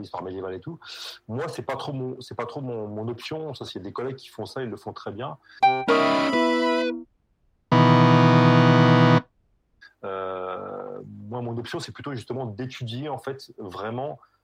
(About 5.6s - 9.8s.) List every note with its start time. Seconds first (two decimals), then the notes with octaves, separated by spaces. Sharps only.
5.63 C3 G5
5.88 C#4 D#4 A#4 E5 G5 B5 C#6 D#6
6.33 B3 E4 B4
7.72 B2 D#3 E3 B3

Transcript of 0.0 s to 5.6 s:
l'histoire médiévale et tout Moi, c'est pas trop mon, c'est pas trop mon, mon option. Ça, c'est des collègues qui font ça, ils le font très bien.